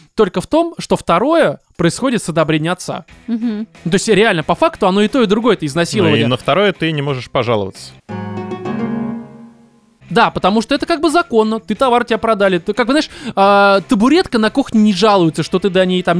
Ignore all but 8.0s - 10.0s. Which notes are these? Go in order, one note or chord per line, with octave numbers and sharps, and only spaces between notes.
G#2 F#3
F#4
F#4
D#2 C#3 G#3 F#4
A#3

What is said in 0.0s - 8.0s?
только в том, что второе происходит с одобрения отца. Ну, То есть реально, по факту, оно и то, и другое это Ну изнасилование. и на второе ты не можешь пожаловаться.